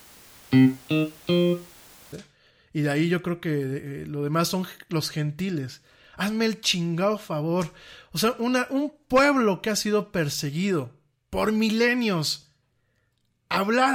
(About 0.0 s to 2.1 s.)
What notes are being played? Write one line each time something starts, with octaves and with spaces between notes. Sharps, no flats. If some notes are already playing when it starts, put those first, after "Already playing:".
C3
D#3
F3